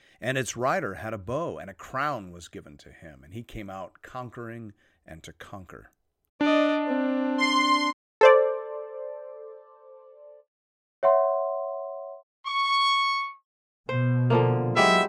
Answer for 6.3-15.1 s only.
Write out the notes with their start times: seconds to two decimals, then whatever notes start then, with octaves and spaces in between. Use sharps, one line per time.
6.41 D4 D5 D#5
6.87 C4
7.38 C6
8.21 A4 C5 D5
11.03 C#5 E5 F#5 C6
12.45 C#6
13.89 B2 C5
14.30 D3 F3 A#3
14.77 F#3 G#3 B3 E4 G4 E5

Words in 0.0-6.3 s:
and its rider had a bow, and a crown was given to him, and he came out conquering and to conquer.